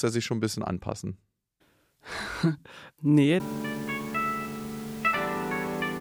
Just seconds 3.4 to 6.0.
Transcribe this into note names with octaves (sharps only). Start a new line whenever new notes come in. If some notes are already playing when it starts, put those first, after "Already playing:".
Already playing: D2 C#3 G3
D5
C#5
E5
E5
E2 D3 G3 A#3 D4 D5
C#5
D5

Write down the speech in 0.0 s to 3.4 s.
er sich schon ein bisschen anpassen? nee,